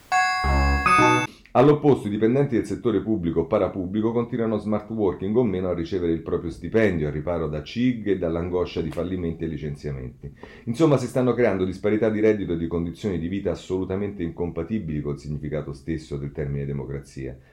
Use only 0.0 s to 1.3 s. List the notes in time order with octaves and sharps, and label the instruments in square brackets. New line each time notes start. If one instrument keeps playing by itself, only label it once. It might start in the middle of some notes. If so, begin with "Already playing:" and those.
[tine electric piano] F#5 [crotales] C#6 G#6 C7
[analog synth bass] C#2
[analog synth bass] F#3 [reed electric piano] D#6 [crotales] F#6 C#7 E7
[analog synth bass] B2 [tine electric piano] D#4 F#4 A5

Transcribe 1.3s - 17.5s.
All'opposto, i dipendenti del settore pubblico o parapubblico continuano smart working o meno a ricevere il proprio stipendio, a riparo da CIG e dall'angoscia di fallimenti e licenziamenti. Insomma, si stanno creando disparità di reddito e di condizioni di vita assolutamente incompatibili col significato stesso del termine democrazia.